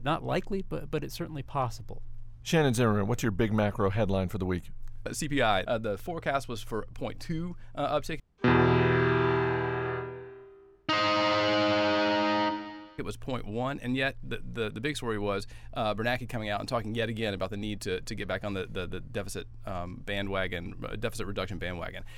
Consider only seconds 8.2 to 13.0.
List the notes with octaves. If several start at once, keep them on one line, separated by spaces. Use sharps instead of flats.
E2 B2 E4 G4
D#4 C5